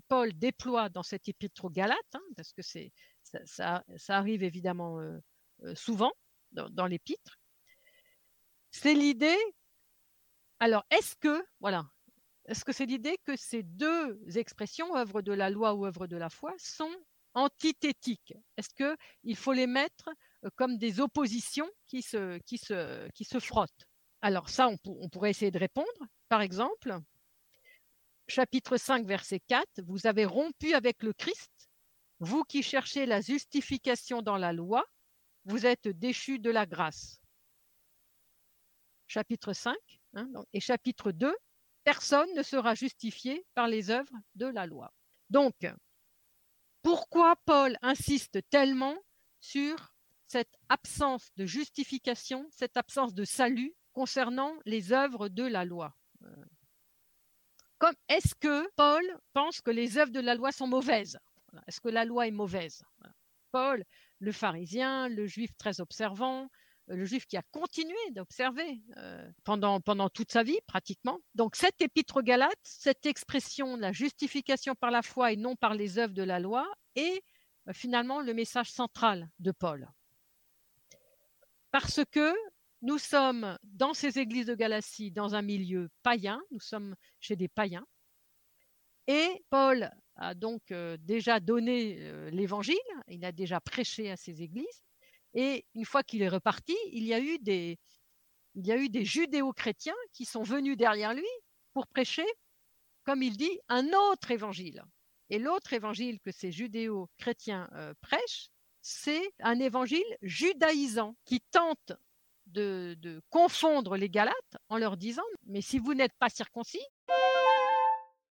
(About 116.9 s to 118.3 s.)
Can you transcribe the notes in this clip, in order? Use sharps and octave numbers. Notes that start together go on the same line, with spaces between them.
C5 F5
F#5
F5
A5
G#5
A5